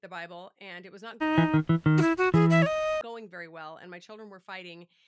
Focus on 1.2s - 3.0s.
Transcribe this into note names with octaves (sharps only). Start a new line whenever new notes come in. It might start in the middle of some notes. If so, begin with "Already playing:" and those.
Already playing: D#4
E3
D#3
E3
D#3
F#4
E4
F#4
E3 G#4
E5
C#5
D#5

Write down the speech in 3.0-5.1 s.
going very well and my children were fighting